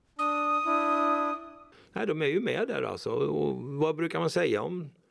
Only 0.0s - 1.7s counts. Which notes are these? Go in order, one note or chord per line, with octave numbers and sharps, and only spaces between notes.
D4 D#6
D4 E4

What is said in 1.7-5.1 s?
nej, de är ju med där alltså. Och vad brukar man säga om